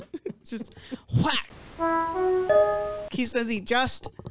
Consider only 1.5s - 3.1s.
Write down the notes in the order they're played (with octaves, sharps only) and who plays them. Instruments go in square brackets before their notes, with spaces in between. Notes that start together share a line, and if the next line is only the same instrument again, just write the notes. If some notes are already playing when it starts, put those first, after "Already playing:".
[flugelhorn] E4
F#4
[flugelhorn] G#4 [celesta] D#5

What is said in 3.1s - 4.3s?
He says he just